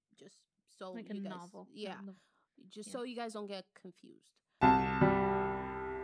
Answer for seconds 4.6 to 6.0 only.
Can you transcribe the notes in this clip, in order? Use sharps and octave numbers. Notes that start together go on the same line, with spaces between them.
C2 A5
G3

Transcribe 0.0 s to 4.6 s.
Just so like you guys, novel. Yeah. No- just Yeah. so you guys don't get confused